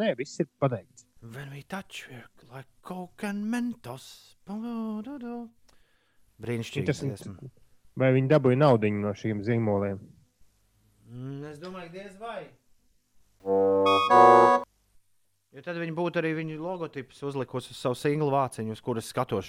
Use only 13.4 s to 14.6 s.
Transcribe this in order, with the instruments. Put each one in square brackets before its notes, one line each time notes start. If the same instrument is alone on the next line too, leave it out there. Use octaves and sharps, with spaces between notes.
[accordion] G2
[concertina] C#6 D#6
[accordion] A#2 F#3 [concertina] B3 C#5